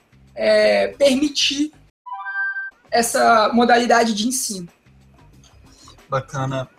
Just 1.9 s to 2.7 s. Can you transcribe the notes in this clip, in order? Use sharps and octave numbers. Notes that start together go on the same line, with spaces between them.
B5
G5
D6
G6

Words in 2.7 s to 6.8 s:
essa modalidade de ensino. Bacana.